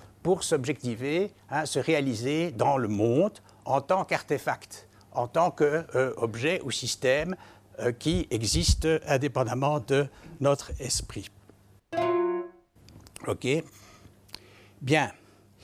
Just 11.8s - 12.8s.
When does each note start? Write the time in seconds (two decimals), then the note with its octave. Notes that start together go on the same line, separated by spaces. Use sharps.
11.93 E4
11.97 F4
12.01 F#3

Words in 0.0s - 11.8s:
pour s'objectiver, hein, se réaliser dans le monde en tant qu'artefact, en tant qu'objet euh, ou système euh, qui existe indépendamment de notre esprit.